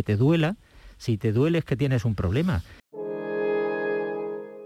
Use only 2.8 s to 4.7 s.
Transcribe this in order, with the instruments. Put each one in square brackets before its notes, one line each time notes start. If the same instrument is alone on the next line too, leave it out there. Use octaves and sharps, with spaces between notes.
[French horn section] D3 E3 G#3 G#4 A#4 C5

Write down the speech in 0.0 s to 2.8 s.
te duela. Si te duele es que tienes un problema.